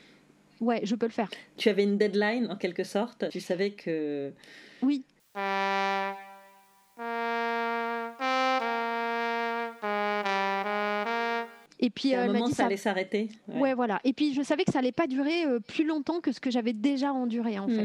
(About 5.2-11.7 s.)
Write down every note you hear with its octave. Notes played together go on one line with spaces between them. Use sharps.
G3
A#3
C4
A#3
G#3
G3
G#3
A#3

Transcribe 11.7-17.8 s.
Et puis à un moment, ça allait s'arrêter. Ouais. voilà. Et puis je savais que ça allait pas durer euh, plus longtemps que ce que j'avais déjà enduré en fait.